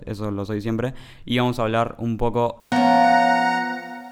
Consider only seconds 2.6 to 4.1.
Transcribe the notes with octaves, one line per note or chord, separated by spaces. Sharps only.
F3 B3 C#4 F#5 A#5